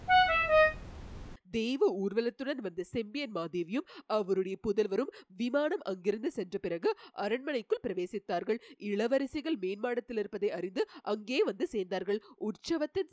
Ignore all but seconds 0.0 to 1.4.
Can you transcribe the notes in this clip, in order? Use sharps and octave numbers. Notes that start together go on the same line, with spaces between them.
F#5
E5
D#5